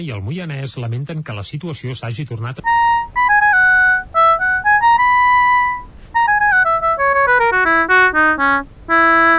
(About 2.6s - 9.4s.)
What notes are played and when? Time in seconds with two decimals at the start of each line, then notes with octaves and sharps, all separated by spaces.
2.66 A#5
3.16 B5
3.29 G#5
3.41 G#5
3.53 F#5
4.16 E5
4.40 F#5
4.65 G#5
4.82 A#5
4.99 B5
6.15 A#5
6.27 G#5
6.40 G#5
6.52 F#5
6.65 E5
6.82 E5
6.99 C#5
7.14 C#5
7.27 B4
7.40 A#4
7.52 F#4
7.65 E4
7.89 F#4
8.15 D#4
8.39 C#4
8.90 E4